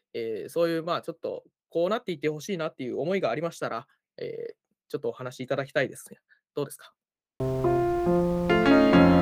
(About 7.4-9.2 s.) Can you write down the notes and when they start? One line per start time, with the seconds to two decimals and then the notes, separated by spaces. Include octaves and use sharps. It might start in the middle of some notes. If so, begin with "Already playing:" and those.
Already playing: C3
7.64 F4
8.06 F3
8.49 A3 F4
8.66 C#4
8.71 D#4
8.93 F2 C#4